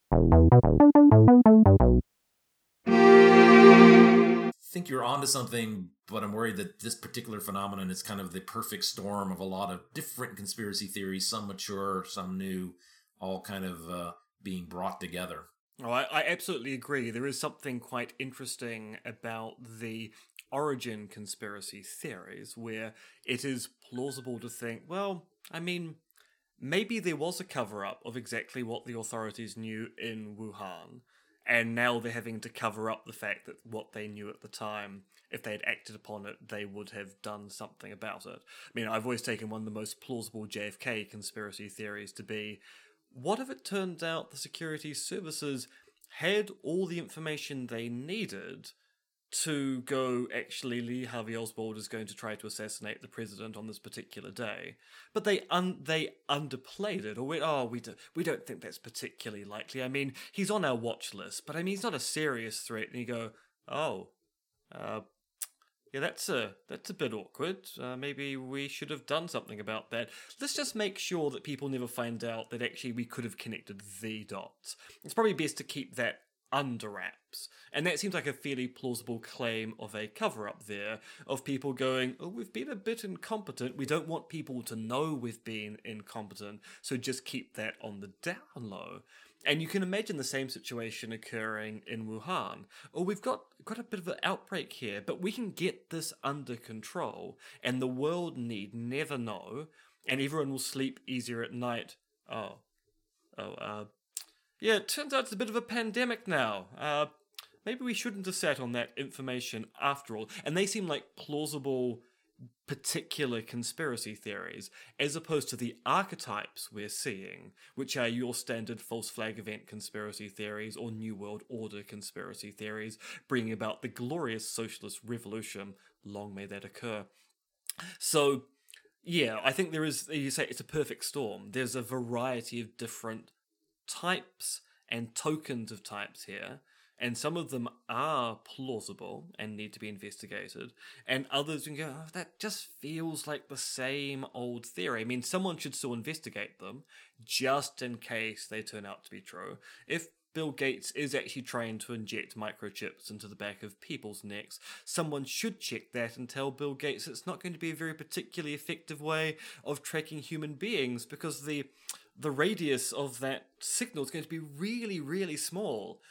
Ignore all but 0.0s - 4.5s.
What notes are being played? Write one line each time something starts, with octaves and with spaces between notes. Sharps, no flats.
E1
E2
B2
D#1
D4
D4
A2
B3
A3
G2
B1
F3 A#3 F4 G4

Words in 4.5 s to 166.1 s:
think you're onto something, but I'm worried that this particular phenomenon is kind of the perfect storm of a lot of different conspiracy theories, some mature, some new, all kind of uh, being brought together. Oh, I, I absolutely agree. There is something quite interesting about the origin conspiracy theories where it is plausible to think, well, I mean, maybe there was a cover up of exactly what the authorities knew in Wuhan, and now they're having to cover up the fact that what they knew at the time, if they had acted upon it, they would have done something about it. I mean, I've always taken one of the most plausible JFK conspiracy theories to be what if it turned out the security services had all the information they needed to go actually Lee Harvey Oswald is going to try to assassinate the president on this particular day, but they un- they underplayed it or went, oh we do- we don't think that's particularly likely. I mean he's on our watch list, but I mean he's not a serious threat. And you go, oh, uh, Yeah, that's a that's a bit awkward. Uh, maybe we should have done something about that. Let's just make sure that people never find out that actually we could have connected the dots. It's probably best to keep that under wraps. And that seems like a fairly plausible claim of a cover up there, of people going, Oh, we've been a bit incompetent. We don't want people to know we've been incompetent, so just keep that on the down low. And you can imagine the same situation occurring in Wuhan. Oh, we've got, got a bit of an outbreak here, but we can get this under control, and the world need never know, and everyone will sleep easier at night. Oh, oh, uh, yeah, it turns out it's a bit of a pandemic now. Uh, maybe we shouldn't have sat on that information after all. And they seem like plausible, particular conspiracy theories, as opposed to the archetypes we're seeing, which are your standard false flag event conspiracy theories or New World Order conspiracy theories, bringing about the glorious socialist revolution. Long may that occur. So, yeah, I think there is, you say, it's a perfect storm. There's a variety of different types and tokens of types here, and some of them are plausible and need to be investigated, and others you can go, oh, that just feels like the same old theory. I mean, someone should still investigate them just in case they turn out to be true. If Bill Gates is actually trying to inject microchips into the back of people's necks. Someone should check that and tell Bill Gates it's not going to be a very particularly effective way of tracking human beings because the the radius of that signal is going to be really, really small.